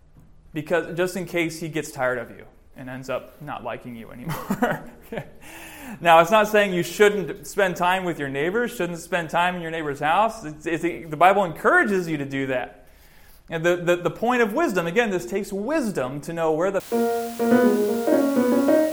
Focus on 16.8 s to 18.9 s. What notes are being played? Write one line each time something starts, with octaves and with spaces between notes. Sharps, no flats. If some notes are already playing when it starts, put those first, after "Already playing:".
A#3
A#3
B3
G#3
G#3
A#3
D#4
C#4
B3
C#4
D#4